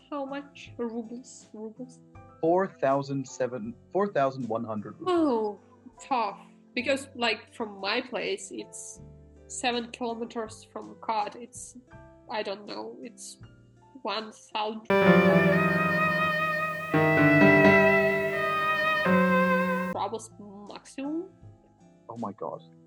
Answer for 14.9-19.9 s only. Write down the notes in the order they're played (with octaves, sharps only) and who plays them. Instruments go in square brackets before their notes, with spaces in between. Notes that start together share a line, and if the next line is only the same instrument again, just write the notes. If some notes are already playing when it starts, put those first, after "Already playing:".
Already playing: [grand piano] G3 [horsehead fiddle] D5
[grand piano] F#3
F3
E3
[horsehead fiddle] D#5
[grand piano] D#3 [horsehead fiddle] E5
[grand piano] D3
G3
G3
[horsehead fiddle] D#5
[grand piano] F#3 [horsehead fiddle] C5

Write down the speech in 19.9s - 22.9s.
rubles maximum. Oh my god.